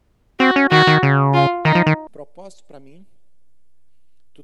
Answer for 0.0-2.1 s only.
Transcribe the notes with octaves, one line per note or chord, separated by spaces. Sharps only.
C4 F#4
C#4
D#3 F#4
D#3
C#3
F4
D#3 D#4
F3
D#3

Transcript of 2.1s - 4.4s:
propósito para mim Tu